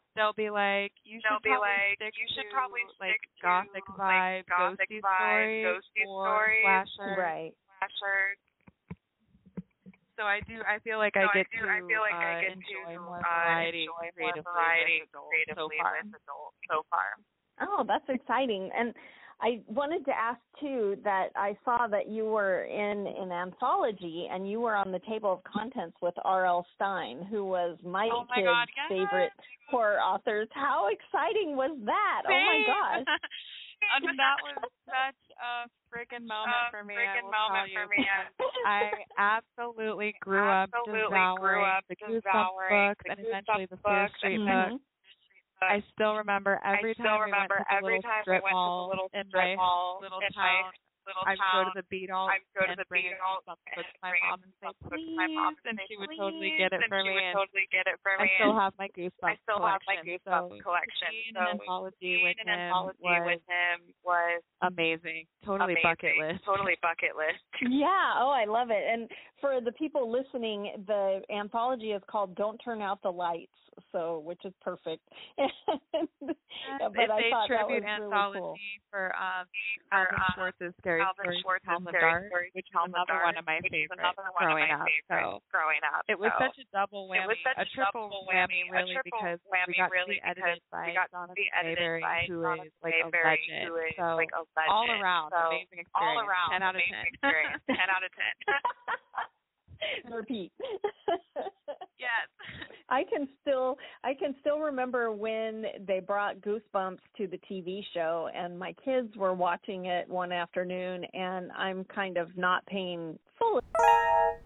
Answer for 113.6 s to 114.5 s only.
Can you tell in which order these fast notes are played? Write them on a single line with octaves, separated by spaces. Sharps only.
E5 A#4 G#5 A#5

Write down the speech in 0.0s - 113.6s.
They'll be like, you should be probably like, stick you should to probably like to gothic like vibe, gothic ghosty vibe, stories, ghosty or stories, slasher. Right. slasher. So I do. I feel like So I get do, to I feel like uh, I get enjoy to more uh, variety enjoy creatively more variety with adults creatively so far. with adults so far. Oh, that's exciting. And I wanted to ask too that I saw that you were in an anthology and you were on the table of contents with R.L. Stine, who was my, Oh my kid's God, yes. favorite horror authors. How exciting was that? Oh my Same. gosh. and that was such a freaking moment A for me. freaking I moment for me. I absolutely grew up devouring grew up the devouring Goosebumps books the and eventually the Fear books Street and Mhm. books. I still remember every I still time remember we went to the every little time strip we went mall to the little in my mall little in town. my little I'd town. go to the beat alt I'd go to the beat a alt and my mom and say, Goosebumps book to please, my mom and she would totally get it and for she me. would and totally get it for me. I still have my Goosebumps I still have my. Goosebumps so collection. So an anthology with an him anthology was with him was amazing. Totally amazing. bucket list. Totally bucket list. Yeah, oh, I love it. And for the people listening, the anthology is called "Don't Turn Out the Lights," so which is perfect. but it's I a thought that tribute was really anthology cool. for um, For, Alvin uh, Schwartz's Scary Alvin Stories, Schwartz's Home in the Dark, Stories, which is Home in the another Dark, one of my which favorites growing up. So growing up. it was so. such a double It whammy, was such a a triple whammy, whammy, really, triple because whammy, we got really, to be edited by we got Jonathan Maberry, by who Jonathan is like a Maberry, legend. who is so like a legend. all around, so amazing experience. all around, 10 out of amazing 10. 10 out of 10. Repeat. yes. I can still I can still remember when they brought Goosebumps to the TV show and my kids were watching it one afternoon and I'm kind of not paying full